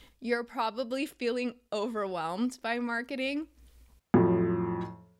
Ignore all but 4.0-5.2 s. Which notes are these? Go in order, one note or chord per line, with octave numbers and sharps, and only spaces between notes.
F2 A2 F3 F#3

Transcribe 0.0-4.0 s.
You're probably feeling overwhelmed by marketing